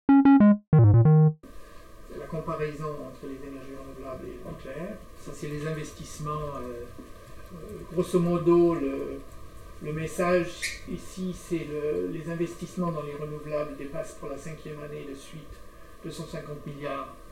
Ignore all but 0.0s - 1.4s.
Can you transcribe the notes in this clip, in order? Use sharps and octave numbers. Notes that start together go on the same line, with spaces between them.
C#4
C#4
G#3
D#3
A#2
G#2
A#2
D#3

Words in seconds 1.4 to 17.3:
la, comparaison entre les énergies renouvelables et le nucléaire. Ça, c'est les investissements. grosso modo, le, le message ici, c'est les investissements dans les renouvelables dépassent pour la cinquième année de suite 250 milliards